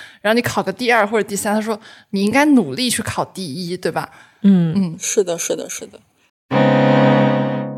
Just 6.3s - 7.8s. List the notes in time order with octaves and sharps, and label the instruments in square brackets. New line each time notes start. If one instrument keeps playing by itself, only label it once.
[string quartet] C#3 G#3 B3 C4 D#4